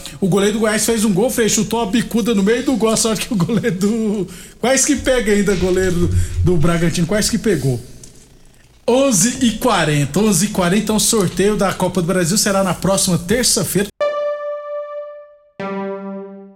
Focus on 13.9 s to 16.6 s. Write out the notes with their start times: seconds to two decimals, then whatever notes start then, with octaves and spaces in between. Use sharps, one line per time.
14.01 D5
15.60 G3